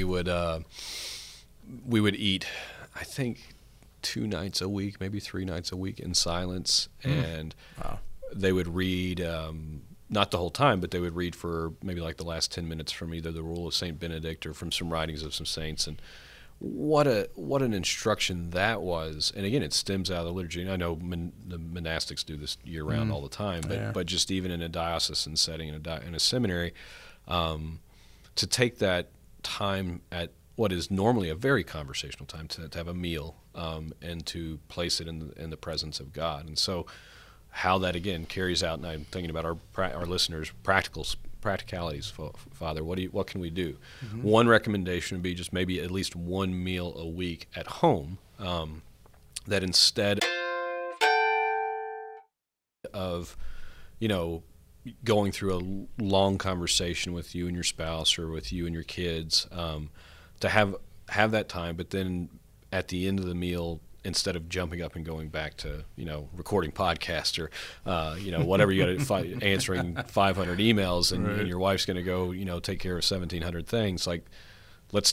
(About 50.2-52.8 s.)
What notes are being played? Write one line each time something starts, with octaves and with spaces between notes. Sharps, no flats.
F4 C5
A4 F#5 G5